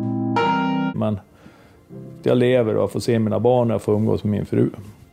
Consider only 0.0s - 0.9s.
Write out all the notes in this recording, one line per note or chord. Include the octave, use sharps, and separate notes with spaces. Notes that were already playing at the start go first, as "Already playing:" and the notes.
Already playing: A#2 G#3 C4 E4
E3 G3 C4 A#4